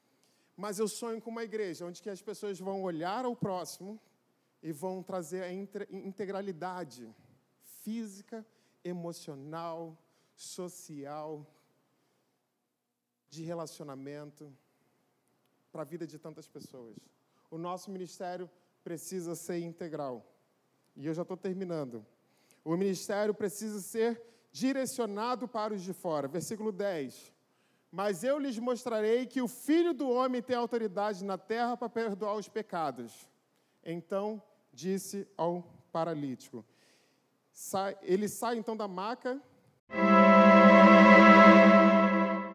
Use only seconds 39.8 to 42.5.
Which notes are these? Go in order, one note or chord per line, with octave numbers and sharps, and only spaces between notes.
G3 G#3 E4 C5 C#5 E5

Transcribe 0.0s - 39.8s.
Mas eu sonho com uma igreja onde que as pessoas vão olhar ao próximo e vão trazer a integralidade física, emocional, social, de relacionamento, para a vida de tantas pessoas. O nosso ministério precisa ser integral. E eu já estou terminando. O ministério precisa ser direcionado para os de fora. Versículo 10. Mas eu lhes mostrarei que o Filho do Homem tem autoridade na terra para perdoar os pecados. Então disse ao paralítico. Ele sai então da maca,